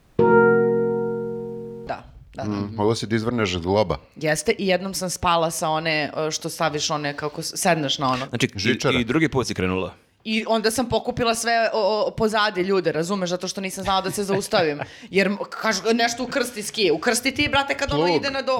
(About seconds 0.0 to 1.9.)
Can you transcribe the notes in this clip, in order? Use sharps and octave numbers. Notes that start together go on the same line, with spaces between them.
C3 F3 A3 F#4 A#4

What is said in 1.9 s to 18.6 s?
Da, da, da. Mm, mogla si da izvrneš globa. Jeste, i jednom sam spala sa one, e, što staviš one, kako sedneš na ono. Znači, Žičara. i, i drugi put si krenula. I onda sam pokupila sve o, o, pozadi ljude, razumeš, zato što nisam znala da se zaustavim. Jer kažu nešto ukrsti skije. Ukrsti ti, brate, kad ono Plug, ide na do...